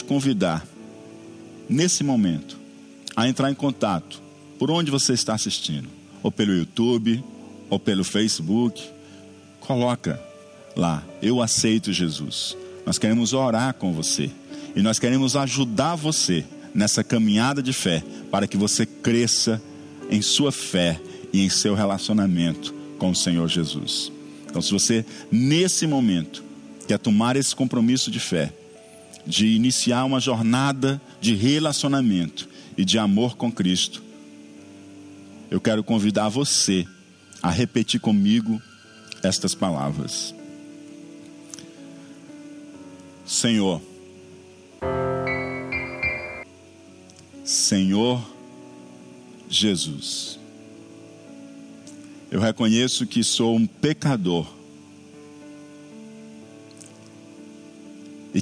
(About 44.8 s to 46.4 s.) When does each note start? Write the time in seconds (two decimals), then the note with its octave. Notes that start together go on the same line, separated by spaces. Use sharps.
44.82 F2 C3 F3
45.27 B6 C#7
45.72 C7 D7
46.03 C7 D7